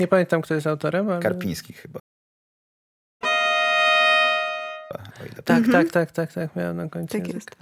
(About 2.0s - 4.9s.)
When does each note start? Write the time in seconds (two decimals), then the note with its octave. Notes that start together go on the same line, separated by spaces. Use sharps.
3.23 D#5 F5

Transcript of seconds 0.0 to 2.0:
Nie pamiętam, kto jest autorem. Ale... Karpiński chyba.